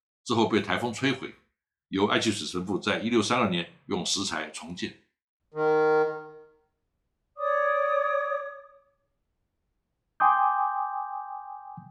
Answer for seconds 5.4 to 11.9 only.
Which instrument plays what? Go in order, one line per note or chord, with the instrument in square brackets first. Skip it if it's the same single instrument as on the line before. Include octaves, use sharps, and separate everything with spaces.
[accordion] D#3
[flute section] C#5 D5 D6 D#6
[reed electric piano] G5 G#5 C6 D6 D#6 G6